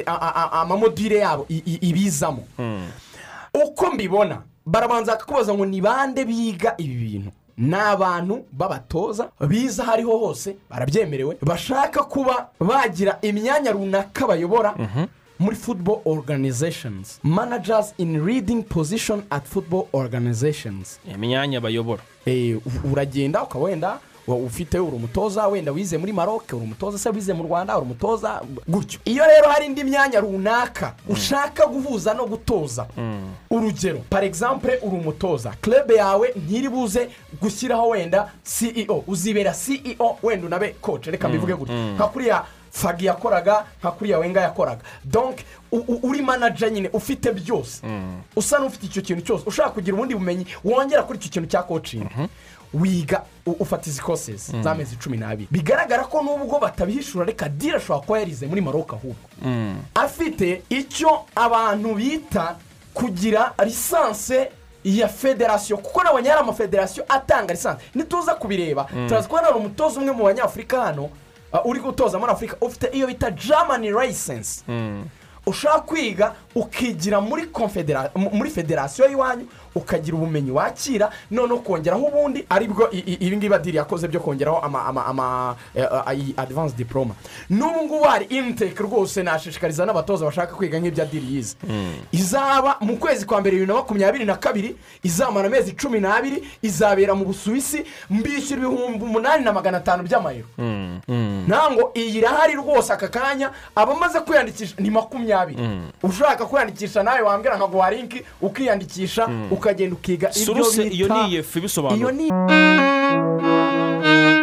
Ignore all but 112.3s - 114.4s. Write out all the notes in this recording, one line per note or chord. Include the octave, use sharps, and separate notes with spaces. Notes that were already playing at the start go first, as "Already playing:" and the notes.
Already playing: F#3
D#4
C#4
E3
E3 C#4
E3
D#3 D#4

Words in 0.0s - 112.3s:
a- a- a- amamodire yabo ibizamo. Uko mbibona barabanza bakakubaza ngo ni bande biga ibi bintu? Ni abantu b'abatoza biza aho ariho hose barabyemerewe bashaka kuba bagira imyanya runaka bayobora muri football organizations. Managers in leading position at football organizations. Imyanya bayobora. Eh, uragenda ukaba wenda ufite uri umutoza wenda wize muri maroc uri umutoza se wize mu rwanda uri umutoza gutyo. Iyo rero hari indi myanya runaka ushaka guhuza no gutoza urugero par exemple uri umutoza club yawe ntiri buze gushyiraho wenda ceo uzibera ceo wenda unabe coach. Reka mbivuge gutya nka kuriya fagi yakoraga nka kuriya wenga yakoraga. U- uri manager nyine ufite byose. Usa n'ufite icyo kintu cyose. Ushaka kugira ubundi bumenyi wongera kuri icyo kintu cya coaching. Wiga ufata izi kosesi z'amezi cumi n'abiri. Bigaragara ko nubwo batabihishura reka dira ashobora kuba yarize muri maroc ahubwo. Afite icyo abantu bita kugira lisanse ya federasiyo kuko nabonye hari amafederasiyo atanga lisansi nituza kubireba. Turazi ko hano hari umutoza umwe mu banyafurika hano uh, uri gutoza muri afurika ufite iyo bita germany license. Ushaka kwiga ukigira muri federasiyo y'iwanyu ukagira ubumenyi wakira noneho ukongeraho ubundi ari bwo ibi ngibi adiri yakoze byo kongeraho ama ama ama eh, eh, iyi advance diploma. N'ubu ngubu hari intake rwose nashishikariza n'abatoza bashaka kwiga nk'ibyo adiri yize. Izaba mu kwezi kwa mbere bibiri na makumyabiri na kabiri izamara amezi cumi n'abiri izabera mu busuwisi mbishyura ibihumbi umunani na magana atanu by'amayero. Ntabwo iyi irahari rwose aka kanya abamaze kwiyandikisha ni makumyabiri. Ushaka kwiyandikisha nawe wambwira nkaguha linki ukiyandikisha ukagenda ukiga ibyo suruse iyo bita ni iyefu ibisobanuro iyo ni